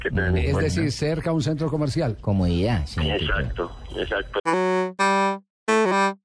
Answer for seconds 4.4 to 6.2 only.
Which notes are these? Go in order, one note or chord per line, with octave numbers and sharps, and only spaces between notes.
E3
F#3
G3
A3
F#3
G3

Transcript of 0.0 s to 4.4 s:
que tener en Es cuenta. decir, cerca a un centro comercial. Comodidad, sí. Exacto, exacto.